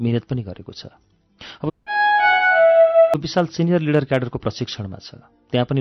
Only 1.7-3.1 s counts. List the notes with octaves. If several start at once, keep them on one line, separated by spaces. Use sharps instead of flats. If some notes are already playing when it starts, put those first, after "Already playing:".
G#5
F#5
E5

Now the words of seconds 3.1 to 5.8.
विशाल सिनियर लिडर क्याडरको प्रशिक्षणमा छ। त्यहाँ पनि